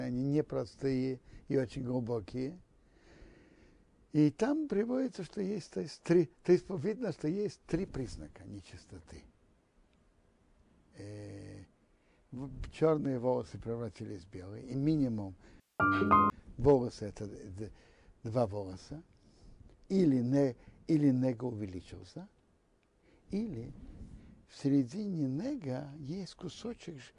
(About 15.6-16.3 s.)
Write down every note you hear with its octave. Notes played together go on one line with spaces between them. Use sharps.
G2 D6 F6
G#3
C6 D#6